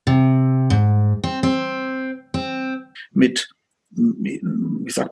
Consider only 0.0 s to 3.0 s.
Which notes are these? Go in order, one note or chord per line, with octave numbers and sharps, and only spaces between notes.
C3
G#2
C4
C4
C4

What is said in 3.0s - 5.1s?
mit, ich sage